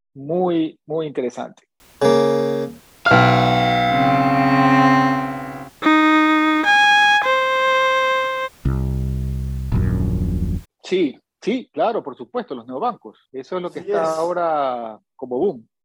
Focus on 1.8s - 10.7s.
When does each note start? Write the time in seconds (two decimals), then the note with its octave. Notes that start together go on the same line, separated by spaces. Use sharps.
2.02 C#3 A#3
3.06 B1 F5 G5 F6
3.91 C#3 C4
5.83 D#4
6.66 G#5
7.24 C5
8.65 C2
9.72 D#1 A#1 F#2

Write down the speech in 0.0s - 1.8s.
muy, muy interesante.